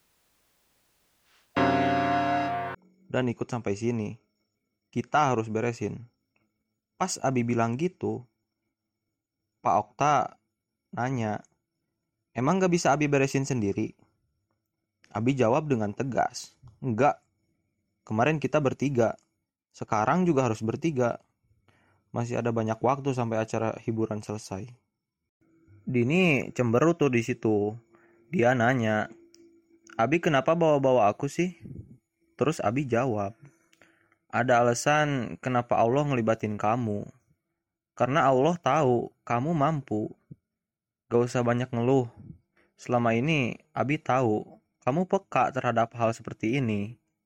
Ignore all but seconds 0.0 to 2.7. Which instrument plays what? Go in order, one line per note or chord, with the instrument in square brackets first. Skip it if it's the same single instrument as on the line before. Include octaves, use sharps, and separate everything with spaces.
[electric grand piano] F#2 C3 [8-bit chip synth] D4 C#5 [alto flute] F5